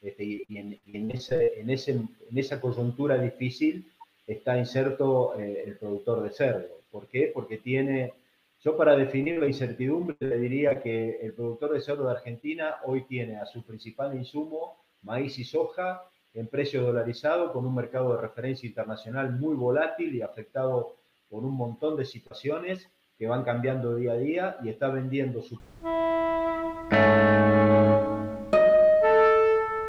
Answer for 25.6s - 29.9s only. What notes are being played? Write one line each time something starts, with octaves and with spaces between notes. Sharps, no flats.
E4
G#2 A3 C#4
D#5
A4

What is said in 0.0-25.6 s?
este, y, en, esa coyuntura difícil está inserto eh, el productor de cerdo. ¿Por qué? Porque tiene, yo para definir la incertidumbre le diría que el productor de cerdo de Argentina hoy tiene a su principal insumo, maíz y soja, en precio dolarizado, con un mercado de referencia internacional muy volátil y afectado por un montón de situaciones que van cambiando día a día y está vendiendo su